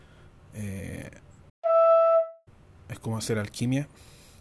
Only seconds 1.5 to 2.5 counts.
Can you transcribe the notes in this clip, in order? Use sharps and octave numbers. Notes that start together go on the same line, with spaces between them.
E5